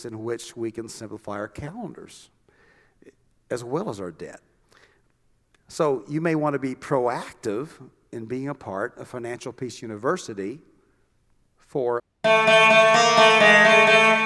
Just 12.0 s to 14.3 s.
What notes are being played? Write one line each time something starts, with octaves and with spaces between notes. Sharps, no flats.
A3
A3
A3
A#3
A3
G#3
A3
A3